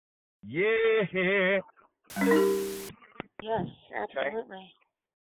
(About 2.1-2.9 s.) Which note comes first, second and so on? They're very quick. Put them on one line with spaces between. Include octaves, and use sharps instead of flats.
G3 C#4 A#4 D#4 G4